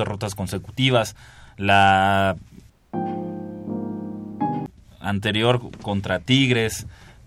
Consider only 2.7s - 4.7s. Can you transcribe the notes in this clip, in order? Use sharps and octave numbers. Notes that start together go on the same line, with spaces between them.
G#2 F3 A#3 G5
G#2 F3 A#3
C3 D#3 G3 B3 G#5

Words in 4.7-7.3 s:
anterior contra Tigres,